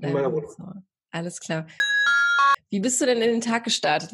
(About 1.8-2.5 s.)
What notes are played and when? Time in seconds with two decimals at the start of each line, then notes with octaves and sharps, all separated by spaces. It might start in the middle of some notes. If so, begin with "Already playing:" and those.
Already playing: G#6
2.06 F6
2.39 C#6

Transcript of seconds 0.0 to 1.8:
In, in meiner Wohnung. Alles klar.